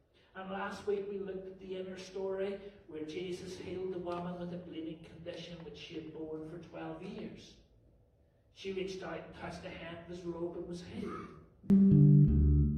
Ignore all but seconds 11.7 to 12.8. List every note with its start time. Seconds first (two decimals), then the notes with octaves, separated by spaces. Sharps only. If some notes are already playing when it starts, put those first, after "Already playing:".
Already playing: G3
11.91 D3
12.28 D2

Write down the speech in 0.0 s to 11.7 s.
And last week we looked at the inner story where Jesus healed the woman with a bleeding condition which she had borne for 12 years. She reached out and touched the hem of his robe and was healed.